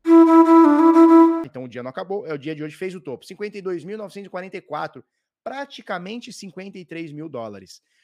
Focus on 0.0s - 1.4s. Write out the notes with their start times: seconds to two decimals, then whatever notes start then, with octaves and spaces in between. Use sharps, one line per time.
0.06 E4
0.26 E4
0.45 E4
0.65 D4
0.79 E4
0.94 E4
1.08 E4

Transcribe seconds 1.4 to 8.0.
Então o dia não acabou, é o dia de hoje, fez o topo. 52.944, praticamente 53 mil dólares.